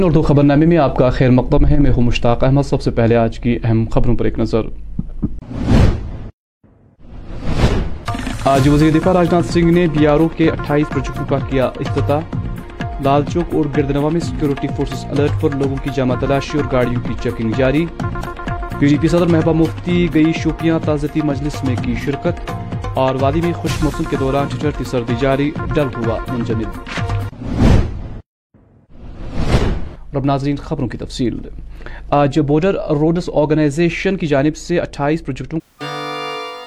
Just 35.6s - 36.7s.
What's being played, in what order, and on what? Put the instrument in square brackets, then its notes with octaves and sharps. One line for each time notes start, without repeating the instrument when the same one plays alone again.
[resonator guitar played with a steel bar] D3 [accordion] B3 [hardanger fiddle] F5 A#5 [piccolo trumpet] D6